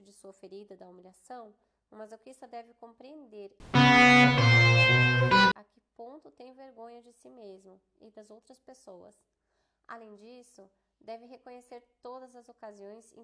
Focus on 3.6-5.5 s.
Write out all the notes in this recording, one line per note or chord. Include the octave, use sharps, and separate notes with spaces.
C#3 B3
A#2 C5
B2
G3 B4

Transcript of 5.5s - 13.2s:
a que ponto tem vergonha de si mesmo e das outras pessoas. Além disso, deve reconhecer todas as ocasiões em